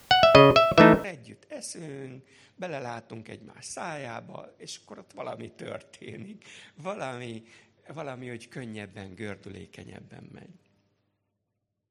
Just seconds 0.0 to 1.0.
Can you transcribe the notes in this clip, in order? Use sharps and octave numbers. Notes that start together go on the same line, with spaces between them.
F#5
E5
C#3 D#5
E5
E3 A3 D#4 E5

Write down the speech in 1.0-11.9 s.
együtt eszünk, belelátunk egymás szájába, és akkor ott valami történik. Valami, valami hogy könnyebben, gördülékenyebben megy.